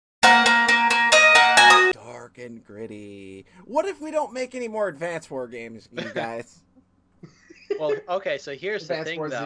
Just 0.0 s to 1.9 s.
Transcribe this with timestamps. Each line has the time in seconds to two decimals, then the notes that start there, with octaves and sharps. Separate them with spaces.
0.23 A#3 F#5
0.46 A#3
0.69 A#3
0.90 A#3
1.12 A#3 D#5
1.35 A#3 F#5
1.57 F#4 G#5
1.70 D#6